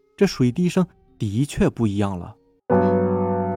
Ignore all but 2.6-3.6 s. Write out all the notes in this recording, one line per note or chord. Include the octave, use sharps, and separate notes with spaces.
G2 F#3 B3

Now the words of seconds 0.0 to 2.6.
这水滴声的确不一样了。